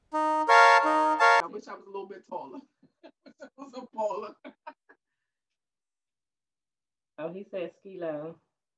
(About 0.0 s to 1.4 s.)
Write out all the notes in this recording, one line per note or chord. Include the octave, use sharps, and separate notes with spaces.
D#4
A#4 C#5 F5 A5
D#4
A#4 C#5 F5 A5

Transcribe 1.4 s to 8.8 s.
I wish I was a little bit taller. I was a baller. Oh, he said Skee-Lo,